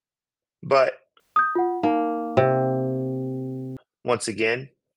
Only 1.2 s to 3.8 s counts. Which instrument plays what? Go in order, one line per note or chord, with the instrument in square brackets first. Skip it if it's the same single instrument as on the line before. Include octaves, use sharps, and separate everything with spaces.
[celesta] D#6 G6
F4 F#5
[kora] A#3 [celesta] D#4
[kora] C3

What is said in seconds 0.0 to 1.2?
But